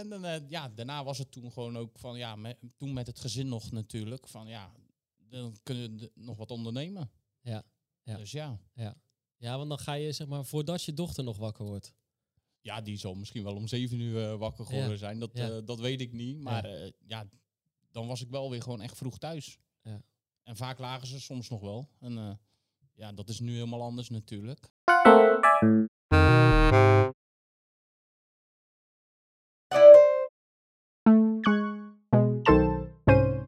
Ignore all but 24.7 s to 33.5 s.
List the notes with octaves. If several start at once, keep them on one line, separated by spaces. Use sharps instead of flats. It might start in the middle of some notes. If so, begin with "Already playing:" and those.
F4 F#5
A3 A#3 C4 E5 F#5
D5 E5 G#5
A2
F2 D#3
B2
D#1
G#2 C3
E4 D5 D#5 F#5
C5
A3
G#3 C#6 F#6 G#6
B2 G#3
B1 D#3 A4 C5 A5 E7
C2 G#2 C#4 C5 D#7